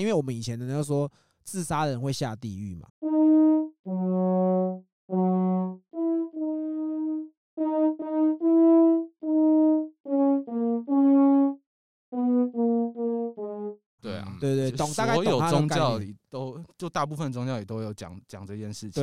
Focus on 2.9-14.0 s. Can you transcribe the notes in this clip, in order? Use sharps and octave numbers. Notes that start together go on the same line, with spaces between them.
D#4
F#3
F#3
E4
D#4
D#4
D#4
E4
D#4
C#4
A#3
C#4
B3
A#3
A#3
G#3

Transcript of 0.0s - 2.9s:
因为我们以前的人都说自杀的人会下地狱嘛。